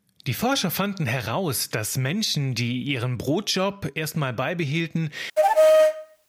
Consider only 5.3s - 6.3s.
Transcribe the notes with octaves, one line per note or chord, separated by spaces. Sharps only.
D#5
G5
A5
D#5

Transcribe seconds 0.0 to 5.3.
Die Forscher fanden heraus, dass Menschen, die ihren Brotjob erstmal beibehielten,